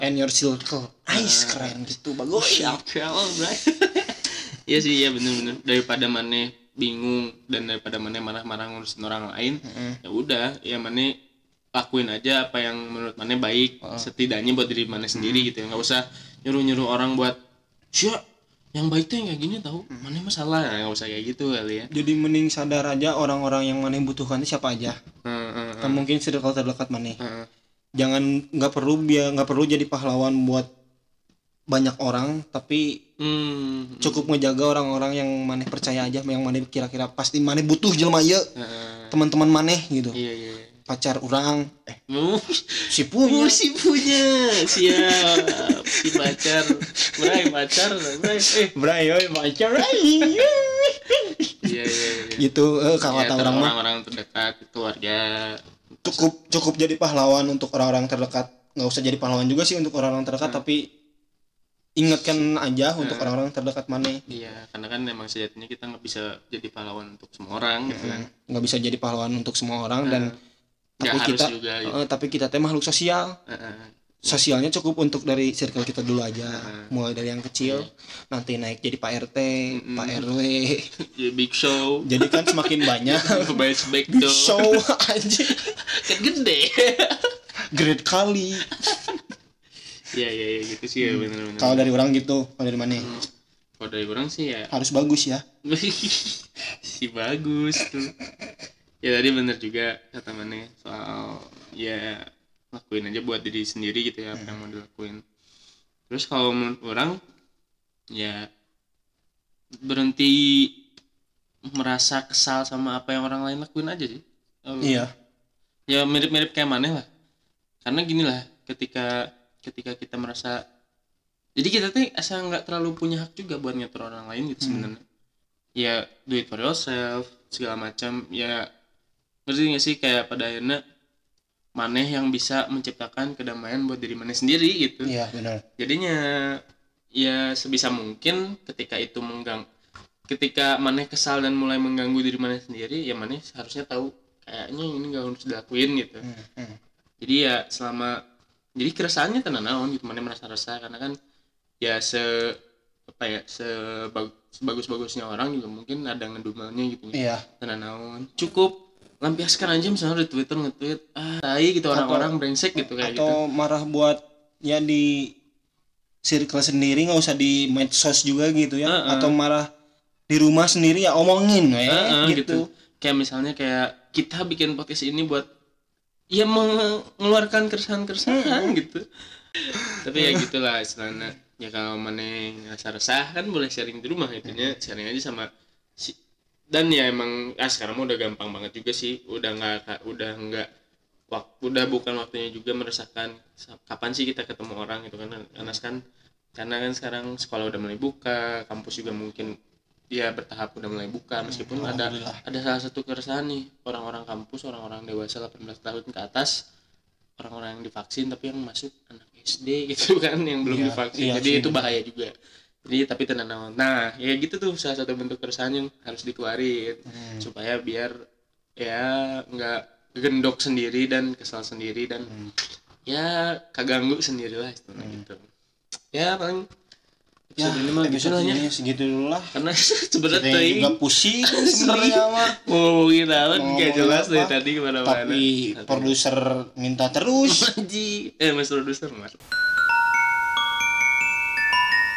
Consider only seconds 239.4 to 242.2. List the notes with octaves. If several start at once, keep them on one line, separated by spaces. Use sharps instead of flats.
F#6
F6
A#5
C#7
D6
D7
C#7
E7
A6
B5
A#6